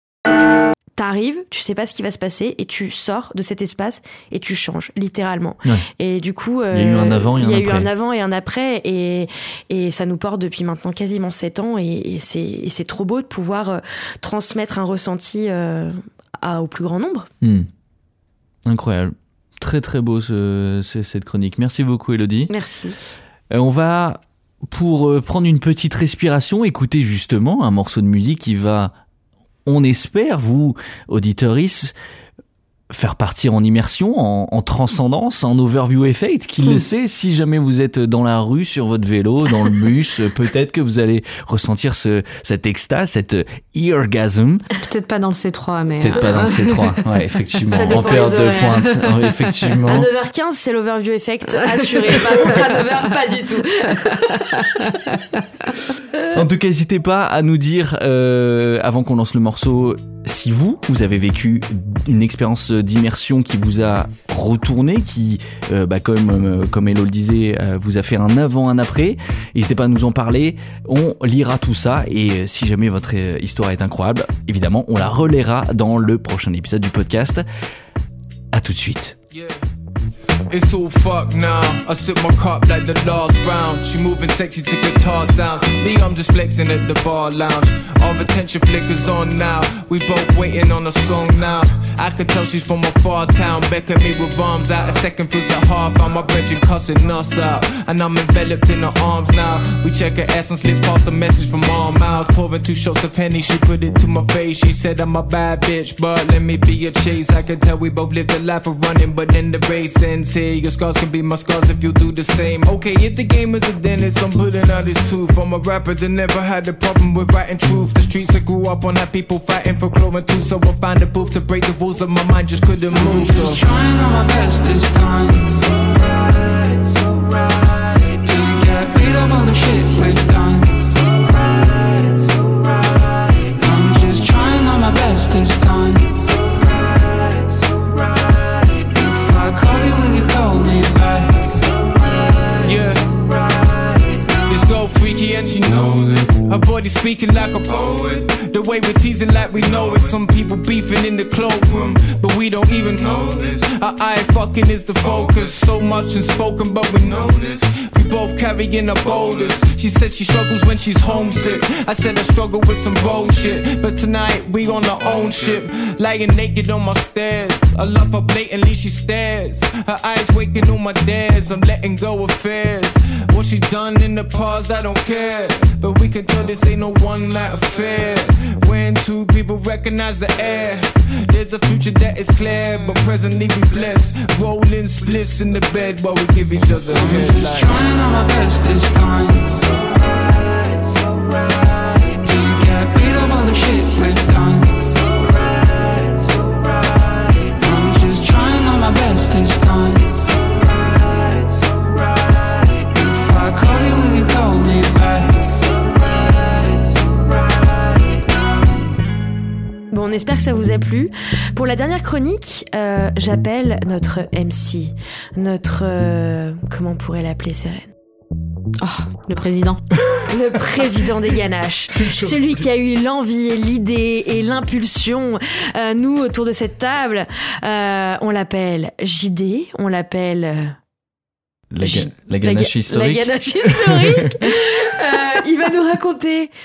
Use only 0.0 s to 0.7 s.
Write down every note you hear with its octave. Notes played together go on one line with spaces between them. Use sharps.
D#3 A3 F#6